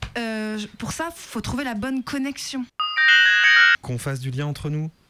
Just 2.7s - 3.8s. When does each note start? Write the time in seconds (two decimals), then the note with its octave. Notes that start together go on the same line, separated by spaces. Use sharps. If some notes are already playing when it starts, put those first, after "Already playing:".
2.80 D#6
2.96 G6 A#6 D7
3.08 F#6 C7 E7 F#7 G7
3.26 G#6 E7
3.44 F#6 G#6 A#6 C#7 D7
3.56 F6 F#6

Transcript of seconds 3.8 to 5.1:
Qu'on fasse du lien entre nous.